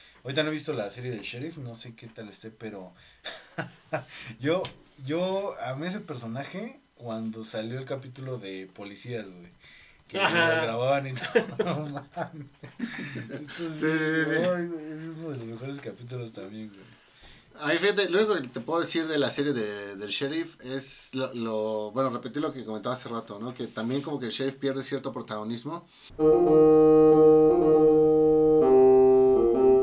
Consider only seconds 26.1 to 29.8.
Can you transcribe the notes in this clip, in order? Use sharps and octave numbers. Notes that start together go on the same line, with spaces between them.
D#3
F3
D#3
D#3
F3
D#3
D#3
D#3
C3
A#2
C3